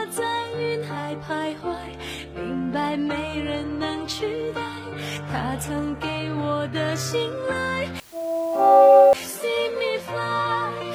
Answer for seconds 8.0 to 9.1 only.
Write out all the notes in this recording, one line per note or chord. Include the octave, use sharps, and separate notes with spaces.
E4
C#4 G4